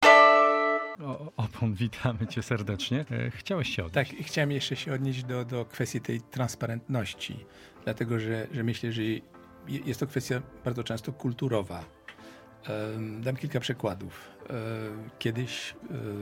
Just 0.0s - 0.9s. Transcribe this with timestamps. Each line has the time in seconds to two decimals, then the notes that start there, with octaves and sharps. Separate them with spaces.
0.03 D4 A4 D5 E5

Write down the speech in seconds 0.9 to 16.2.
O, opon, witamy cię serdecznie. E, chciałeś się odnieść? Tak, chciałem jeszcze się odnieść do, do kwestii tej transparentności, dlatego że, że myślę, że jest to kwestia bardzo często kulturowa. Dam kilka przykładów. Kiedyś